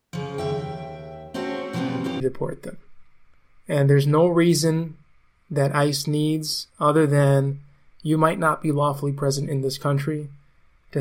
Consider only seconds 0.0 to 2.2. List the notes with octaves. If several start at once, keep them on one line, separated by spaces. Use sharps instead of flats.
C#3 F3
D#2 E5 G5
C4 C#4 F#4 A4 C5
B2 F3 G3 A3 B3 C4
C4 C#4 F4 G4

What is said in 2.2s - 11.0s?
deport them. And there's no reason that ICE needs other than you might not be lawfully present in this country to